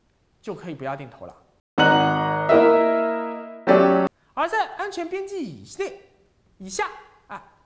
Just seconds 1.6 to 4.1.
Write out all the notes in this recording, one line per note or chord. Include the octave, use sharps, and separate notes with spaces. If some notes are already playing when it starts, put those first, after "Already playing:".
G#1 D#4 F#5 A#5 F#6 F#7
A#3 E4 A#4 D#5 E5
F#3 A3 C#4 G4 A4 D5